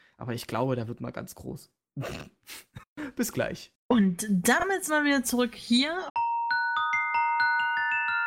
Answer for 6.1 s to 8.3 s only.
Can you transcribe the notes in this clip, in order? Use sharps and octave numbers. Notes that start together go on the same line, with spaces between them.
A#5
F#6
D#6
C7
A#5
F#6
F7
A6
E7
F6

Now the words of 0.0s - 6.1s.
Aber ich glaube, der wird mal ganz groß. Bis gleich. Und damit sind wir wieder zurück hier